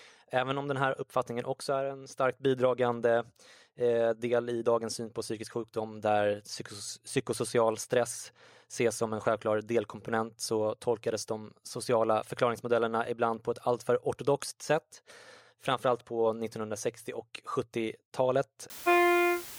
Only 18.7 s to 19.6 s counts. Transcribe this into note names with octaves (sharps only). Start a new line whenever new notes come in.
F4